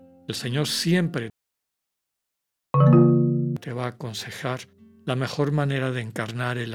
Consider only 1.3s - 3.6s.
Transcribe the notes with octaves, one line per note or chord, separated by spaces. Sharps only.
C#3
E3
A#3
F4